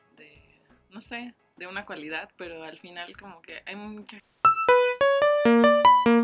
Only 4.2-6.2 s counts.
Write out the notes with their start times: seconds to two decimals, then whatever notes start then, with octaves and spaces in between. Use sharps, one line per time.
4.45 E6
4.69 B4
5.01 C#5
5.22 D5
5.45 A#3
5.64 D5
5.85 B5
6.06 A#3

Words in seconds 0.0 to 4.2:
de, no sé, de una cualidad, pero al final como que hay mucha